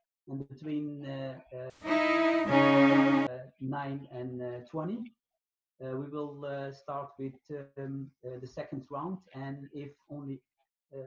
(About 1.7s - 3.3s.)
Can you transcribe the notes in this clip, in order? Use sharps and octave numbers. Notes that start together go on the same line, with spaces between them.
D#4 E4
C#3 C#4 D#4